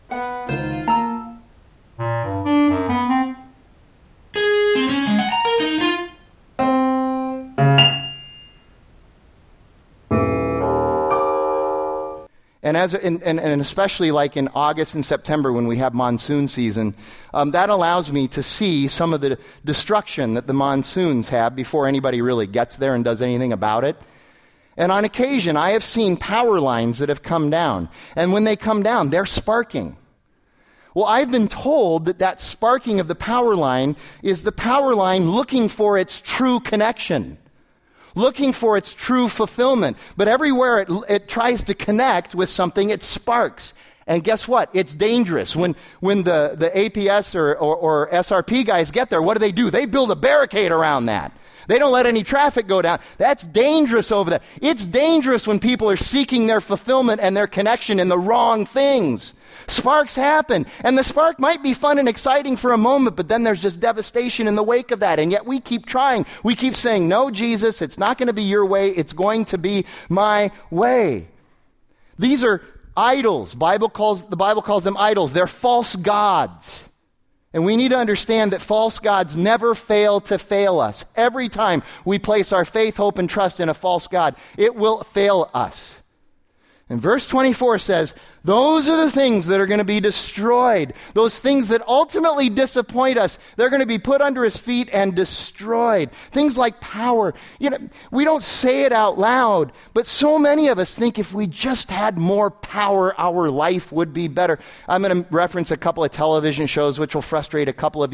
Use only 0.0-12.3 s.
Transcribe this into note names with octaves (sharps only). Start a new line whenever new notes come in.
B3 F#5
C#2 D#3 D#4 F4 C5
A#3 A5 A#5 E6
A#2
G2
D4
F#2
B3
C4
G#4
C4
C#4
G#3
F#5
A#5
A#4
D#4
F4
C4
C#3
F7
D#1 E3
D#2
D6